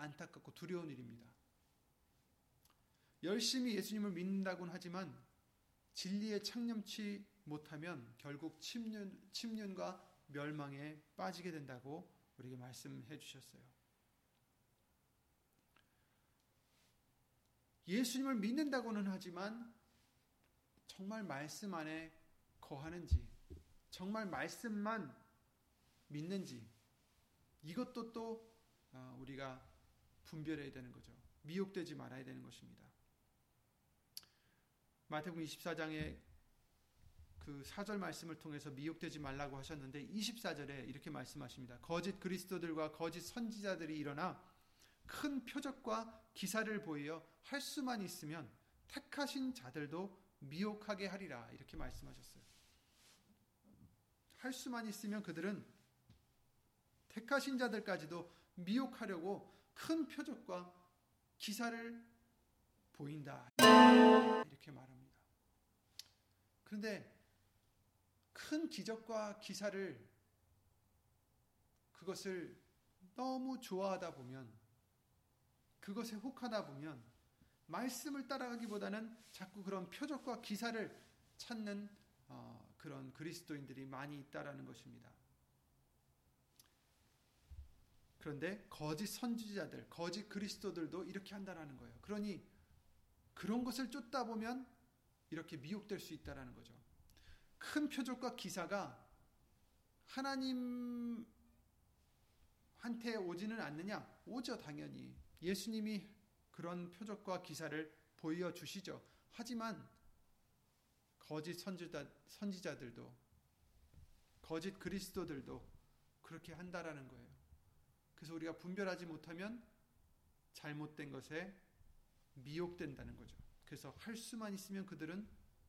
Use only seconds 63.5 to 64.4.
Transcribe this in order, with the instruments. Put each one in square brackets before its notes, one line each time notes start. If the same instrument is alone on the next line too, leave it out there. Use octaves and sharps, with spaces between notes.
[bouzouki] A3 C4 D#4 [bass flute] B3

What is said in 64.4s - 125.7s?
이렇게 말합니다. 그런데 큰 기적과 기사를 그것을 너무 좋아하다 보면 그것에 혹하다 보면 말씀을 따라가기보다는 자꾸 그런 표적과 기사를 찾는 어, 그런 그리스도인들이 많이 있다라는 것입니다. 그런데 거짓 선지자들, 거짓 그리스도들도 이렇게 한다라는 거예요. 그러니 그런 것을 쫓다 보면 이렇게 미혹될 수 있다라는 거죠. 큰 표적과 기사가 하나님한테 오지는 않느냐? 오죠, 당연히. 예수님이 그런 표적과 기사를 보여주시죠. 하지만 거짓 선지자, 선지자들도 거짓 그리스도들도 그렇게 한다라는 거예요. 그래서 우리가 분별하지 못하면 잘못된 것에 미혹된다는 거죠. 그래서 할 수만 있으면 그들은